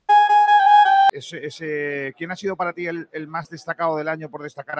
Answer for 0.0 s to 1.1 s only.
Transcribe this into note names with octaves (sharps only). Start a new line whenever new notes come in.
G#5
G#5
G#5
G5
G#5
G5